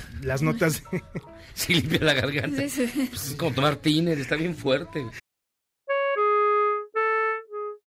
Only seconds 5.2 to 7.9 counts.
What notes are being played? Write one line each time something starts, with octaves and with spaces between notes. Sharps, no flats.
C#5
G#4
A4
G#4